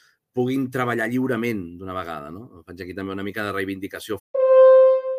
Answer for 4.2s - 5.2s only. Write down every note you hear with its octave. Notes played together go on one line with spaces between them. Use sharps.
C5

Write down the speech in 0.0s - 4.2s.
puguin treballar lliurement d'una vegada. No? Faig aquí també una mica de reivindicació.